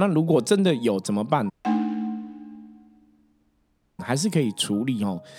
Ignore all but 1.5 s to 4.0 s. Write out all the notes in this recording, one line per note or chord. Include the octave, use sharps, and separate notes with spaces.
A3 D4 D#4 F#5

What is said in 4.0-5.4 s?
还是可以处理哦。